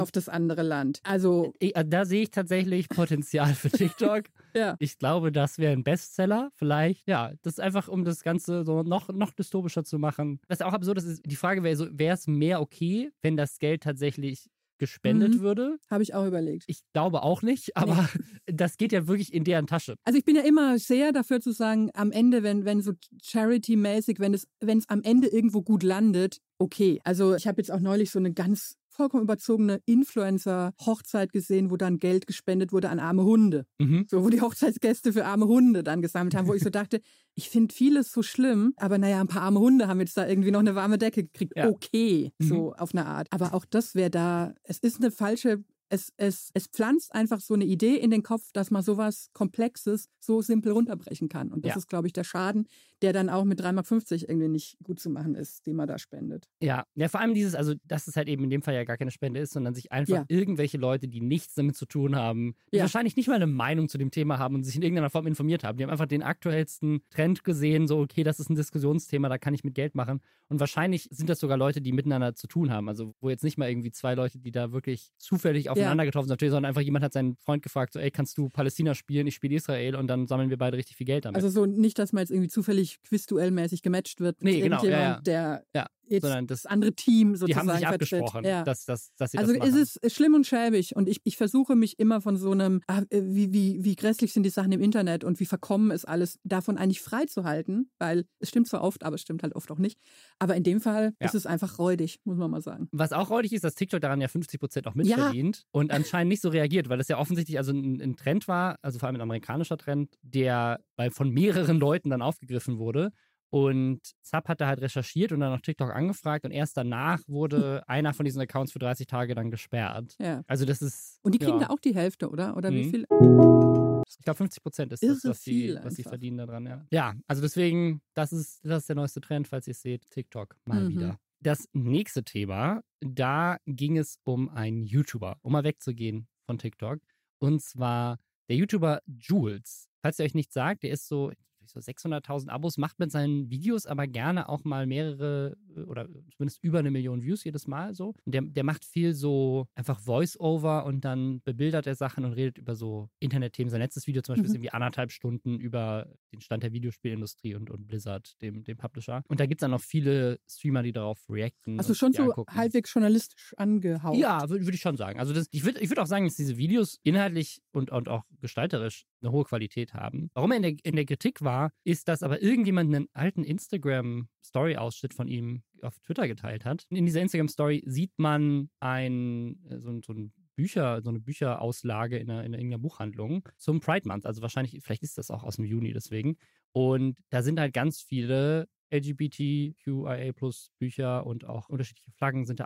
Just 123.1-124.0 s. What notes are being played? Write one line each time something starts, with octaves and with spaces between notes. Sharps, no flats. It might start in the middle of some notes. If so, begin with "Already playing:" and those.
Already playing: E4 G#4
B2
E4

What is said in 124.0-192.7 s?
Ich glaube 50 Prozent ist das, was, sie, was sie verdienen daran, ja. Ja, also deswegen, das ist, das ist der neueste Trend, falls ihr es seht. TikTok mal mhm. wieder. Das nächste Thema, da ging es um einen YouTuber, um mal wegzugehen von TikTok. Und zwar der YouTuber Jules. Falls ihr euch nicht sagt, der ist so, so 600.000 Abos, macht mit seinen Videos aber gerne auch mal mehrere äh, oder zumindest über eine Million Views jedes Mal so. Und der, der macht viel so einfach Voice-Over und dann bebildert er Sachen und redet über so Internetthemen. Sein letztes Video zum Beispiel mhm. ist irgendwie anderthalb Stunden über den Stand der Videospielindustrie und, und Blizzard, dem, dem Publisher. Und da gibt es dann noch viele Streamer, die darauf reacten. Also schon so angucken. halbwegs journalistisch angehaucht. Ja, würde würd ich schon sagen. Also das, ich würde ich würd auch sagen, dass diese Videos inhaltlich und, und auch gestalterisch eine hohe Qualität haben. Warum er in der, in der Kritik war, ist, dass aber irgendjemand einen alten Instagram-Story-Ausschnitt von ihm auf Twitter geteilt hat. In dieser Instagram-Story sieht man ein, äh, so, so ein Bücher, so eine Bücherauslage in, einer, in irgendeiner Buchhandlung zum Pride Month. Also wahrscheinlich, vielleicht ist das auch aus dem Juni deswegen. Und da sind halt ganz viele LGBTQIA plus Bücher und auch unterschiedliche Flaggen sind da